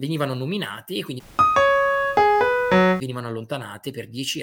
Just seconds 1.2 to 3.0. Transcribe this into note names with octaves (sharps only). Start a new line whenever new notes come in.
D#6
C#5
G#4
B4
F#3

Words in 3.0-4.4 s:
venivano allontanate per dieci